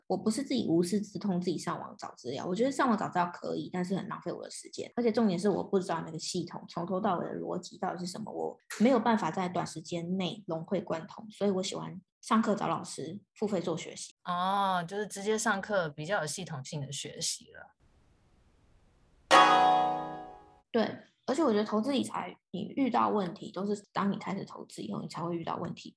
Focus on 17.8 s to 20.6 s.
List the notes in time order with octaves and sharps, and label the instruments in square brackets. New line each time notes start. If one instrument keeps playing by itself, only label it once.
[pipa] D#3 F#3 B3 G#4